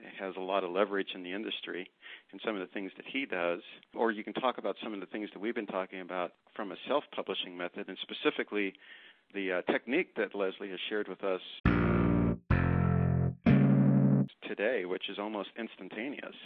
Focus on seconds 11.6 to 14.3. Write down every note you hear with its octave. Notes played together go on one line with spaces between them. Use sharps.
A#1 G2
F1 F2
C#3 G3 G#3 A#3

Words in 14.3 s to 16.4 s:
today, which is almost instantaneous.